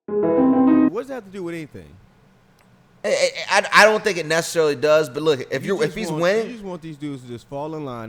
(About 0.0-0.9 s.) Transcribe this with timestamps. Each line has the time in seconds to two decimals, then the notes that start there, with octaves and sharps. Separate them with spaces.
0.08 G#3
0.23 E3
0.37 C4
0.53 C4
0.67 D#4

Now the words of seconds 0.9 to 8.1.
What does that have to do with anything? I, I, don't think it necessarily does. But look, if You you're if he's want, winning, you just want these dudes to just fall in line.